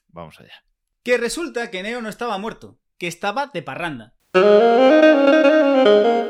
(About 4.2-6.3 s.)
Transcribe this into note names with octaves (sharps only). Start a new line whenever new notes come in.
F#3
G#3
A#3
C4
D#4
D#4
C#4
C#4
D#4
C#4
D#4
C#4
C4
G#3
A#3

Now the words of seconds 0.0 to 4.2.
Vamos allá. Que resulta que Neo no estaba muerto, que estaba de parranda.